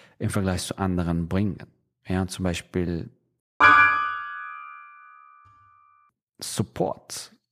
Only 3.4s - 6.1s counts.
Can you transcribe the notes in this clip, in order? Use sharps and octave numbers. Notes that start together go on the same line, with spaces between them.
D6 D#6 F6 F#6 G#6 D7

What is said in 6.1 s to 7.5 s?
Support,